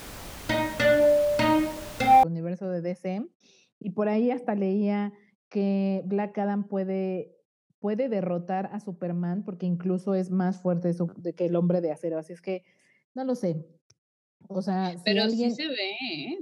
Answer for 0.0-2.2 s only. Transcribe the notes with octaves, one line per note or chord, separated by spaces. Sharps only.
D#4
D4
D#4
C4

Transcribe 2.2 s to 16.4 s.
universo de DC. Y por ahí hasta leía que Black Adam puede, puede derrotar a Superman porque incluso es más fuerte que el hombre de acero. Así es que no lo sé. O sea, si Pero alguien, sí se ve, ¿eh?